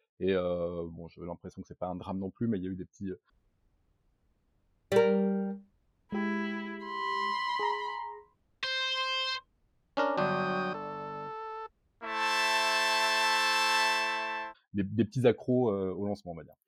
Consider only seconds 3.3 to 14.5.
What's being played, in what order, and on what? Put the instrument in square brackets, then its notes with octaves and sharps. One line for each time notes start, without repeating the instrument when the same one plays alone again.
[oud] G3 A#4
[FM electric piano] G#3 G4 [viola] E4
[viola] B5 C6
[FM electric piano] G#4 A#5
[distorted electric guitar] C5
[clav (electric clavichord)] C#4 D4 A#4
[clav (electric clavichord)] G1 D4 [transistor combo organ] F#3 G5 D#6
[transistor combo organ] A4
[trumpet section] A3 E4 C5 A5